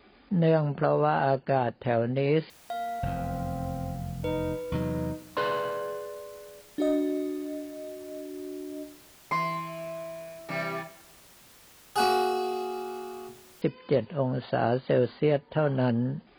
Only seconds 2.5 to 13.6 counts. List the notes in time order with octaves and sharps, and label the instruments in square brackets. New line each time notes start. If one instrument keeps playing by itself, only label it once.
[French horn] A#3 [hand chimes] F5
[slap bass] F1 E2 [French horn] C4
[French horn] D#4 [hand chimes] B4
[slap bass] E2 C3 F#3 [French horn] D#4
[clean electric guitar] G#4 B4 D5 C6
[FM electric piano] D4 F#4 D#5
[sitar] E3 [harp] C6
[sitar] C3 E3 G3
[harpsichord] A#3 F#4 G#4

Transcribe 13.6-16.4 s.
17 องศาเซลเซียสเท่านั้น